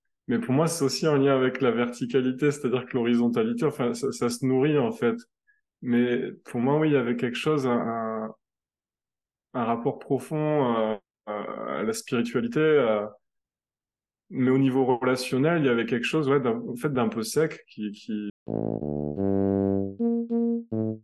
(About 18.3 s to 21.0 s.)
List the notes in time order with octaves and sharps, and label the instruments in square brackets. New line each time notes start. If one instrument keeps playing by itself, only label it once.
[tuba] A1
D2
G2
A#3
A#3
A2